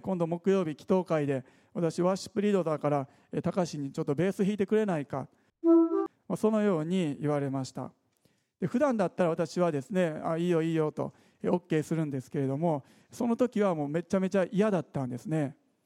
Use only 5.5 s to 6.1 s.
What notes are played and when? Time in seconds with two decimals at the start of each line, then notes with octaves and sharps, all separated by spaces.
5.63 E4
5.91 G4